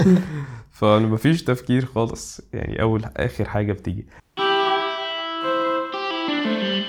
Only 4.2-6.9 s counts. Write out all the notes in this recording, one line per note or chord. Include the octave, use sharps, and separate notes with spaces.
E4 G4
C5
G4
E4
D4
A3 C5
G3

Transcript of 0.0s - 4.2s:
فأنا مفيش تفكير خالص. يعني أول آخر حاجة بتيجي.